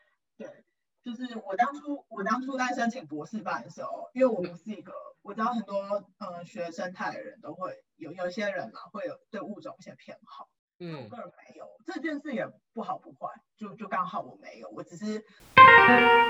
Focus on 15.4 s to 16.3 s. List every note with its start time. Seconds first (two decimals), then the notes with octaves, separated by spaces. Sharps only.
15.58 C5
15.68 A#4
15.78 G4
15.88 B3
15.98 A#4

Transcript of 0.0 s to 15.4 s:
对。就是我当初，我当初在申请博士班的时候，因为我不是一个，我知道很多呃学生态的人都会有，有些人嘛会有对物种一些偏好，嗯，我个人没有，这件事也不好不坏，就就刚好我没有，我只是